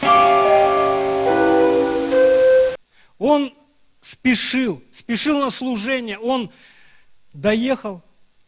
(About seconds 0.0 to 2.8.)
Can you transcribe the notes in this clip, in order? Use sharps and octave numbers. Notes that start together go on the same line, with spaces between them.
C#4 G4 E5 F5 D6
D#5 G5
E4 B4 G5
C5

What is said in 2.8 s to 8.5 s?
Он спешил, спешил на служение, он доехал